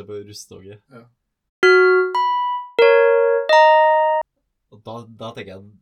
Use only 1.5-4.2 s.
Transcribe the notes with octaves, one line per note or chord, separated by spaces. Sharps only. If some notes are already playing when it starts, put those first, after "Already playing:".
F#4 F6
B5
A#4 C#5
D#5 A#5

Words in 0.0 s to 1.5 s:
se på russtoget? Ja.